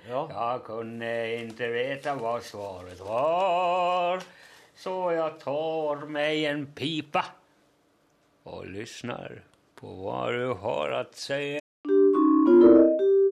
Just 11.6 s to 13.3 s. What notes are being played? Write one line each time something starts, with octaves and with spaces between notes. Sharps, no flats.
D4 G4
C#4 D#4 F#4 C6 C#6
B3 D4 F4 C#5
C4 E4 A4 A#4 D5
D#5
G4